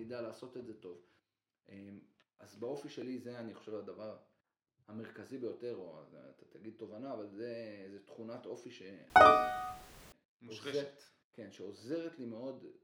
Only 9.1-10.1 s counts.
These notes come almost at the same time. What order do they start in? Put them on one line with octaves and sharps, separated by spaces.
F#5 D#5 D6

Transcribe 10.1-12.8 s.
מושרשת. כן, שעוזרת לי מאוד